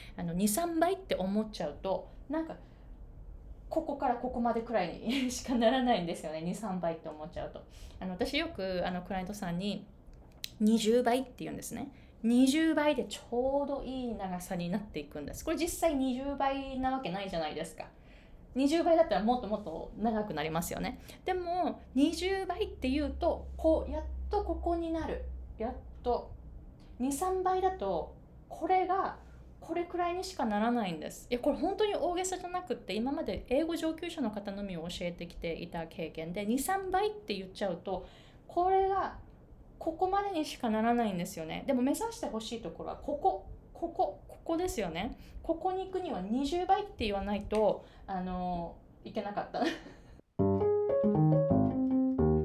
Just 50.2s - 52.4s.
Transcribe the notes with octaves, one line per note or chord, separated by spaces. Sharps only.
G2
G#4
C#5
G#3
D#3
C#5
G#1
C4
C4
D#2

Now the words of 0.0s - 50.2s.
あの23倍って思っちゃうとなんか ここからここまでくらいに しかならないんですよね。23倍って思っちゃうと。あの私よくあのクライアントさんに 20倍って言うんですね。20倍でちょうどいい長さになっていくんです。これ実際20倍なわけないじゃないですか。20倍だったらもっともっと長くなりますよね。でも20倍っていうとこうやってとここになる。やっと。23倍だと これがこれくらいにしかならないんです。いやこれ本当に大げさじゃなくって今まで英語上級者の方のみを教えてきていた経験で23倍って言っちゃうと これがここまでにしかならないんですよね。でも目指してほしいところはここ。ここ。ここですよね。ここに行くには20倍って言わないとあのいけなかった。